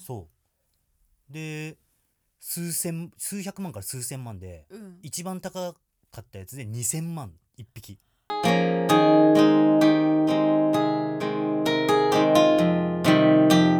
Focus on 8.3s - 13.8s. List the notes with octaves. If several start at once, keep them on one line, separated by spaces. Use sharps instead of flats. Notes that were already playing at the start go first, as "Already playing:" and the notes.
Already playing: G#4
F3 A#3 C#4
D#3 G#4
G#3 C4 D#4
D#3 G4
G#3 C4 D#4
C3 G#4
D#3 G#3 C4
C3 A#4
G#4
D#3 G#3 C4 G4
F4
F2
C3 D#3 G3
F2 G4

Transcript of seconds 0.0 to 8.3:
そうで数千数百万から数千万でうん。一番高 かったやつで2000万1匹。